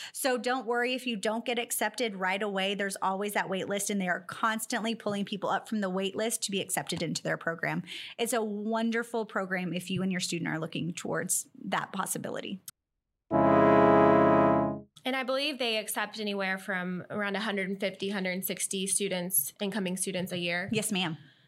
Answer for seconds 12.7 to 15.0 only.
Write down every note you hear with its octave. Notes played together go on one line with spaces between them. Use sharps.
F2 C#3 G#3 E4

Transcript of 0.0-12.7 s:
So don't worry if you don't get accepted right away. There's always that wait list, and they are constantly pulling people up from the wait list to be accepted into their program. It's a wonderful program if you and your student are looking towards that possibility.